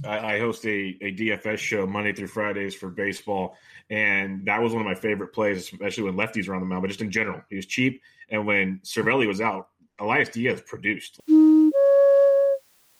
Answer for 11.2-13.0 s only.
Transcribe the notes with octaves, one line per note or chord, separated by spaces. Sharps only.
D#4
C#5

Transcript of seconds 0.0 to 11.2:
I, I host a, a DFS show Monday through Fridays for baseball, and that was one of my favorite plays, especially when lefties were on the mound, but just in general. He was cheap, and when Cervelli was out, Elias Diaz produced.